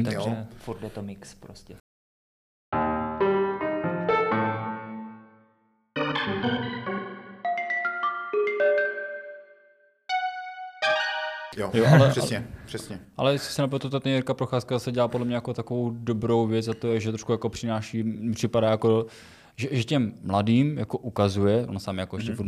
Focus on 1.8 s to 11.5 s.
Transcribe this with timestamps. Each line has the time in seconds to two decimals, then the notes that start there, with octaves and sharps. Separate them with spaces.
2.73 D#2
3.21 G3
3.61 D#4
3.84 F3
4.09 A4
4.31 A2
5.96 D3 C4 A#4 D5 D#6 F#6
6.15 G#5 A5 C6 C#6 G6 A6
6.27 G#2 G3
6.43 B2 A#3 B3 F#5 G6
6.63 B5
6.86 G3 F#4 C#5
7.45 F5
7.58 C7
7.70 B6
7.85 F6
8.03 D6
8.33 G#4
8.47 C7
8.60 D5
8.78 G6
10.09 F#5
10.82 D#5 G5 G#5 D6 G6 G#6
10.96 A#5 F#6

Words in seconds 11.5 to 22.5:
Jo, jo ale, přesně, ale, přesně. Ale jestli se nepletu, ta Jirka Procházka se dělá podle mě jako takovou dobrou věc a to je, že trošku jako přináší, připadá jako že, že těm mladým jako ukazuje, on sám jako ještě mm-hmm.